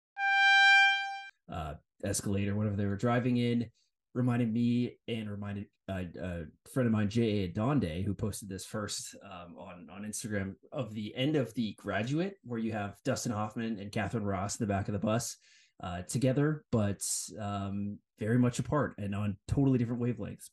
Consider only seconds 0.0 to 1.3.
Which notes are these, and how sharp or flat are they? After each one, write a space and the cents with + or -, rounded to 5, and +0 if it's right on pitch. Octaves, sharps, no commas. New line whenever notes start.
G5 +10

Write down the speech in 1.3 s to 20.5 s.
uh, Escalade, whatever they were driving in, reminded me and reminded uh, a friend of mine, J.A. Donde, who posted this first um, on on Instagram of the end of the Graduate, where you have Dustin Hoffman and Katharine Ross in the back of the bus uh, together, but um, very much apart and on totally different wavelengths.